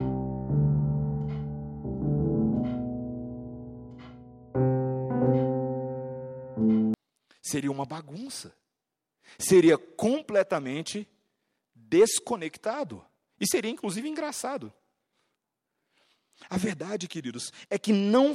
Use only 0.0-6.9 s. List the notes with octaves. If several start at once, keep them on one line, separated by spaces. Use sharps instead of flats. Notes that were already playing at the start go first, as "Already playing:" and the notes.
Already playing: C2 C3
D2 D3
C2 C3
D2 D3
E2 E3
A2 A3
B2 B3
C3 C4
B3
C3 C4
A2 A3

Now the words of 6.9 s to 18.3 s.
Seria uma bagunça seria completamente desconectado. E seria inclusive engraçado. A verdade, queridos, é que não